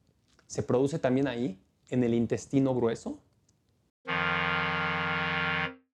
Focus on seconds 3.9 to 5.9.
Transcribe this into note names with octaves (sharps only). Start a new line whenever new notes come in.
F2 D#3 F3